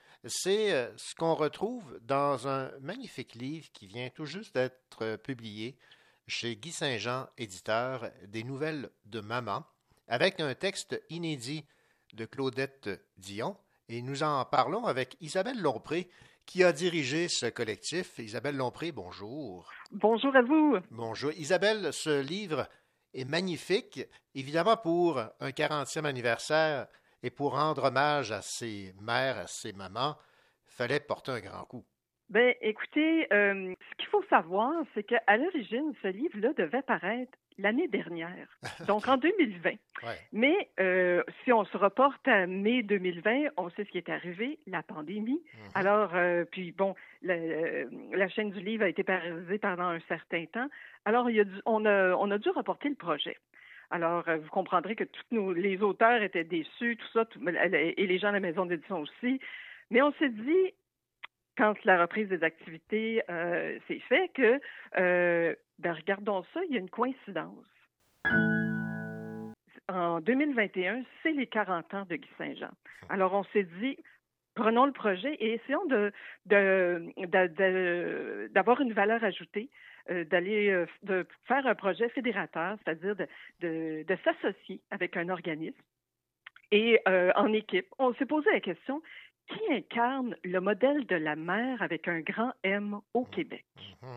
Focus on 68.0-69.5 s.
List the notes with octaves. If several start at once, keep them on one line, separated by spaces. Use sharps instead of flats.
G#6
A2 E3 F#6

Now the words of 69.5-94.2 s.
En 2021, c'est les 40 ans de Guy Saint-Jean. Alors, on s'est dit, prenons le projet et essayons de, d'avoir une valeur ajoutée, euh, d'aller euh, de faire un projet fédérateur, c'est-à-dire de, de, de s'associer avec un organisme et euh, en équipe. On s'est posé la question qui incarne le modèle de la mère avec un grand M au Québec?